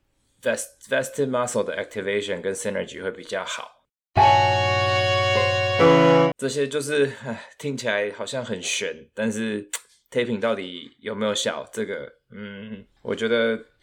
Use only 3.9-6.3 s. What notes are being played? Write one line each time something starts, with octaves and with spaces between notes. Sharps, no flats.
G2 A#2 D#3 F#4 C#5 E5 G#5 A5
C5
C#3 E3 B4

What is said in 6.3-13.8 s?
这些就是听起来好像很玄，但是 taping 到底有没有效？这个嗯，我觉得